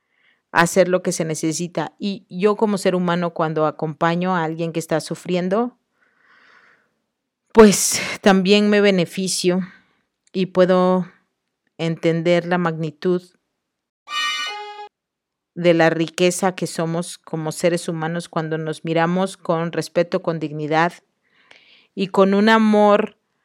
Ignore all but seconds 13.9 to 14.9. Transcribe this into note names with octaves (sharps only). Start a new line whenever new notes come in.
D6 D#6 F#6 A#6 C7
G#4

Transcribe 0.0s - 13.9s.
hacer lo que se necesita. Y yo como ser humano cuando acompaño a alguien que está sufriendo, pues también me beneficio y puedo entender la magnitud